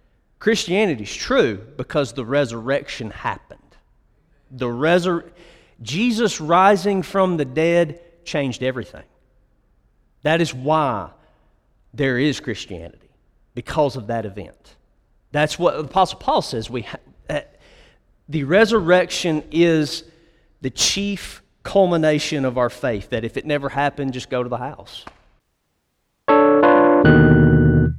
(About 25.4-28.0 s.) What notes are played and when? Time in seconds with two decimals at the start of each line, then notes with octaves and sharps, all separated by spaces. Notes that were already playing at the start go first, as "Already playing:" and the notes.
26.28 D4 A4 C#5
26.63 D4 F4 B4 C#5
27.04 D#2 B2 D3 D#3 F#6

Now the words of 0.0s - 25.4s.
Christianity is true because the resurrection happened. The resur- Jesus rising from the dead changed everything. That is why there is Christianity, because of that event. That's what the Apostle Paul says. We ha- the resurrection is the chief culmination of our faith. That if it never happened, just go to the house.